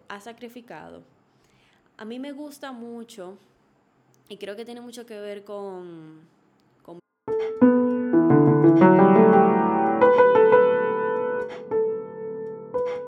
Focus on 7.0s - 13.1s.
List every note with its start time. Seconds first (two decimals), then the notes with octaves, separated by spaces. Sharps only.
7.28 A4
7.61 B3
8.13 E3
8.30 D3
8.47 D3
8.64 E3
8.81 F#3
8.99 G3
9.15 A3
9.33 G4
10.01 B4
10.18 B4
10.35 A4
10.52 B4
11.71 A4
12.74 B4